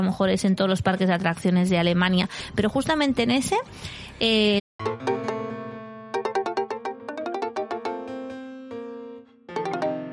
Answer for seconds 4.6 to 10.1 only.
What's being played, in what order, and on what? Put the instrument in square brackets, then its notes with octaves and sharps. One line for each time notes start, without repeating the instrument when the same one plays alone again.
[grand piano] A2
[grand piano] A#2 [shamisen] A4 C5
[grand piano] C3
[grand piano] A3 [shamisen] G4 A#4
[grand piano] A#3
A3
[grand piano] A#3 [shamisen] A4 C5
[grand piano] A#3
A3
A3
[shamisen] G4 A#4
A4 C5
G4 A#4
F4 A4
[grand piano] A3 [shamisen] G4 A#4
[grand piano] A#3 [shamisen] A4 C5
[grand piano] C4 [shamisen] G4 A#4
[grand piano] A#3
[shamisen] D4
D#4
[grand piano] A#3
[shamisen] F4
G4
[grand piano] A#3 [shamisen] F4 A4
[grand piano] A3 [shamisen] D#4 G4
[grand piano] A#3 [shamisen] F4 A4
[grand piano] C4 [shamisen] F4 A4
[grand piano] C4
C4
A#3
F3
[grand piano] D#3 [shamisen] A4
[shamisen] G4
[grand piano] C3
[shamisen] F4
[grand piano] C3 [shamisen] D#4 G4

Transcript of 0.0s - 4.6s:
mejor es en todos los parques de atracciones de Alemania, pero justamente en ese, eh,